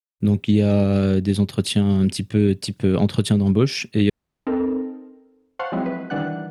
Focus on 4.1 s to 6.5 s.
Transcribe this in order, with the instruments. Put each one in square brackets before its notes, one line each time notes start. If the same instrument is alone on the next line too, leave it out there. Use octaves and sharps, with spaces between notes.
[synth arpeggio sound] C4 D#4 A4 A#4
C5 F5 F#5 A5 C6 C#6
F3 F#3 G#3 C4 E4
B4
D#3 E3 G3 D4 F#5 F#6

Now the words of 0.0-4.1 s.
Donc, il y a des entretiens un petit peu type entretien d'embauche et il y